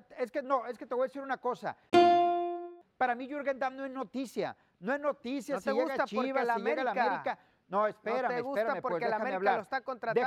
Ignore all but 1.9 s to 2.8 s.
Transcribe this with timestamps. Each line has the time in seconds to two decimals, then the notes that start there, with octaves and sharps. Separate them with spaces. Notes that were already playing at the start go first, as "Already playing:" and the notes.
1.94 F4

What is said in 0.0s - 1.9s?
es que no, es que te voy a decir una cosa.